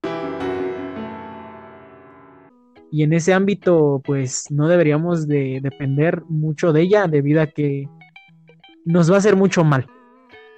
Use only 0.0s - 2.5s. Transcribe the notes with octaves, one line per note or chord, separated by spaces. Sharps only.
E3 E4 G4
F#2
F#2 F#4
F#2
F#2
A3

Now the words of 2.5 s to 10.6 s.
Y en ese ámbito, pues no deberíamos de depender mucho de ella debido a que nos va a hacer mucho mal.